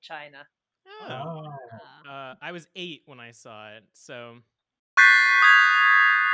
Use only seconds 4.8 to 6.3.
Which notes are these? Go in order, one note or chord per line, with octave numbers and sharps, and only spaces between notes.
C#6 F#6 G6 A6 B6 C7
D#6 G#6